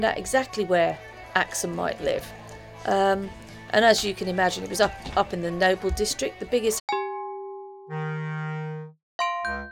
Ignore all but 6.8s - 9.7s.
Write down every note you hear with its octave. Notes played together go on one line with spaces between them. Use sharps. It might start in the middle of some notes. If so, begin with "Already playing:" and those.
G4 G#5
D#3
F5 C6 D7
C#2 G6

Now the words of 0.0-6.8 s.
out exactly where Axum might live. Um, and as you can imagine, it was up up in the Noble district, the biggest